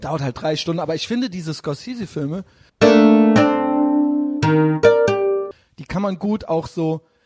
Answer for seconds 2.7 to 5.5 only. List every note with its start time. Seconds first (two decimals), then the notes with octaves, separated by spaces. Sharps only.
2.81 A3 A#3 D4
3.36 C4 D4
4.43 D#3
4.83 A#4 D5
5.08 G4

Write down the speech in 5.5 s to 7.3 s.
die kann man gut auch so,